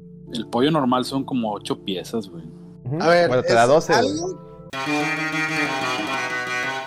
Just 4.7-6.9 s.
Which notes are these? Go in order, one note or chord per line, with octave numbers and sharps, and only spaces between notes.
C3
D3
D#3
D#3
D#3
D#3
D3
C3
B2
G#2
C3
B2
B2
B2
C3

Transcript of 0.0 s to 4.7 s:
El pollo normal son como 8 piezas, güey. Ujú. A ver, bueno, te da es 12, güey.